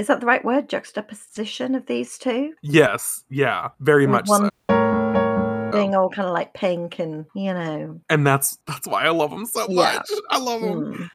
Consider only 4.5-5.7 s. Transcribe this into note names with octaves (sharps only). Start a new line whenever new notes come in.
A2 A#4 C#5
A2
A2 A#4 C#5
A2